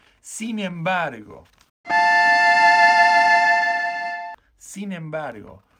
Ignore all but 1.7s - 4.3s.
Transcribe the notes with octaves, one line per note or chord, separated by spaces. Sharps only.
F5 A5